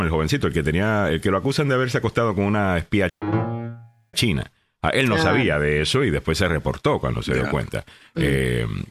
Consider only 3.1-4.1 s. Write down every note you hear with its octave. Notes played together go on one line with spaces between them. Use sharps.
G#2
E3
A2
A#2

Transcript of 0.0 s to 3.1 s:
El jovencito, el que tenía, el que lo acusan de haberse acostado con una espía